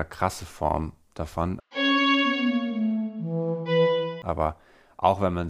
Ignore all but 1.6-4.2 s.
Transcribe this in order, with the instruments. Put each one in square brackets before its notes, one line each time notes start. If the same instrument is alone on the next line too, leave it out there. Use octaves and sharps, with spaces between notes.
[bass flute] C#4 [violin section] C#5
[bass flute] C#4
B3
A#3
A3
E3
[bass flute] E3 [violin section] B4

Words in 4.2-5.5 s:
aber auch wenn man